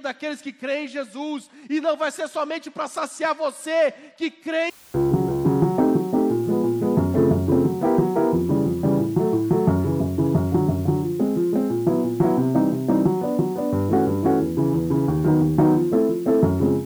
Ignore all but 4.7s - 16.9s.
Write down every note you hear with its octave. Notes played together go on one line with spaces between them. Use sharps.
C#2
C#3 F#3
C#2
C#3 F#3
F#3
A3 C4 D#4 G4
F#3
A3 C4 D#4 G4
A#2
F3 G#3 B3
A#2
F3 G#3 B3
F#2
C#3 F3 A3 C4
F#2
C#3 F3 A3 C4
F#3
B3 E4 G4 A#4
F#3
B3 E4 G4 A#4
F2
C#3 E3 G3
F2
C#3 E3 G3
A2
F#3 A3
A2
F#3 A3
F#2
C#3 E3
F#2
C#3 E3
F#2
D3 F#3
F#2
D3 F#3
F3
G#3 C4
F3
G#3 C4
A#2
F#3 B3 E4
A#2
F#3 B3 E4
C3
E3 G3 C4 D#4
C3
E3 G3 C4 D#4
F#3
B3 D4
F#3
B3 D4
G2
E3 A3 C#4 F#4
G2
E3 A3 C#4 F#4
E2
C#3 E3
E2
C#3 E3
D#2
D#3 F#3 B3 D#4
D#2
D#3 F#3 B3 D#4
F3
A3 C4 E4 A4
F3
A3 C4 E4 A4
F#2
C#3 F3 G#3 C4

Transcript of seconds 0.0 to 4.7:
daqueles que creem em Jesus, e não vai ser somente para saciar você que crê